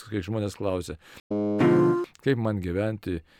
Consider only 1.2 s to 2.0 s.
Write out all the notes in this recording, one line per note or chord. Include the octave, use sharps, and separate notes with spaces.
G#2
B2 D3 F3 F4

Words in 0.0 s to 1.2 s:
Tai kai žmonės klausia,